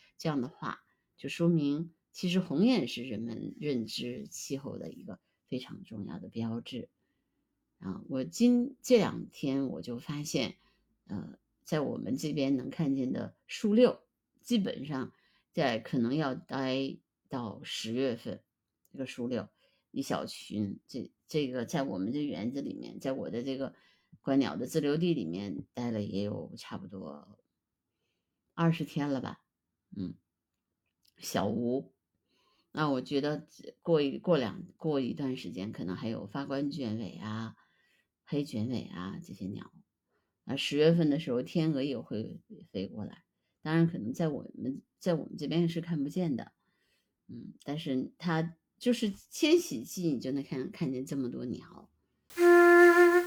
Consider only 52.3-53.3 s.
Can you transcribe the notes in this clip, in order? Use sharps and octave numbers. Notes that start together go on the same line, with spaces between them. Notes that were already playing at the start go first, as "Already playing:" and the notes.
F4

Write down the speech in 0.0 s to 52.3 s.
这样的话，就说明其实鸿雁是人们认知气候的一个非常重要的标志啊。我今这两天我就发现，呃，在我们这边能看见的树六基本上。在可能要待到十月份，这个树六一小群，这这个在我们这园子里面，在我的这个观鸟的自留地里面待了也有差不多二十天了吧，嗯，小吴，那我觉得过一过两过一段时间，可能还有发冠卷尾啊、黑卷尾啊这些鸟，啊，十月份的时候天鹅也会飞过来。当然，可能在我们在我们这边是看不见的，嗯，但是它就是迁徙季，你就能看看见这么多鸟，